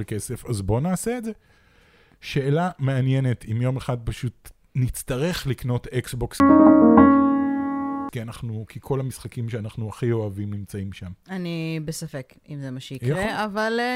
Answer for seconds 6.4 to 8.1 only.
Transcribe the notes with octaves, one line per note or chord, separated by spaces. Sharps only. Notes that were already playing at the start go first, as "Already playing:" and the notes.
Already playing: C#4
D#4
D#4
C#4
A#3
C#4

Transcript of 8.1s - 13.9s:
כי אנחנו, כי כל המשחקים שאנחנו הכי אוהבים נמצאים שם. אני בספק אם זה מה יכול. שיקרה, אבל אה,